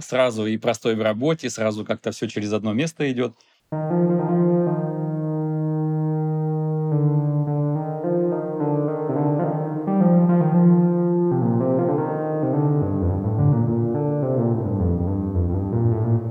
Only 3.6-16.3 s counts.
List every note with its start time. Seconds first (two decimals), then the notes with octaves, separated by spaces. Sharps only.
3.72 D#3
3.90 F3
4.09 F3
4.19 D#3
4.29 F3
4.67 D#3
6.91 D3
7.47 D3
7.76 D#3
8.04 F3
8.32 D#3
8.60 D3
8.88 D#3
9.09 C3
9.16 D3
9.39 F3
9.44 D#3
9.87 G3
10.01 F3
10.29 F3
10.41 D#3
10.54 F3
11.31 C3
11.42 A#2
11.61 C3
11.79 F3
11.88 D3
11.98 D#3
12.43 C3
12.53 D3
12.82 G2
13.02 F2
13.10 G2
13.24 A2
13.39 D3
13.52 A#2
13.67 A#2
13.94 D3
14.22 C3
14.37 A#2
14.54 A2
14.65 G2
14.80 F2
15.00 F2
15.07 G2
15.35 F2
15.49 F2
15.54 G2
15.72 A#2
15.91 A2
16.04 A#2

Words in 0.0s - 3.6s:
Сразу и простой в работе, сразу как-то все через одно место идет.